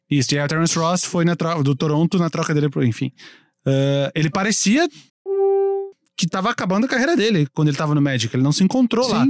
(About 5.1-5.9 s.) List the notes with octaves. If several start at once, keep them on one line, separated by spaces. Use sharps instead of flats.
G4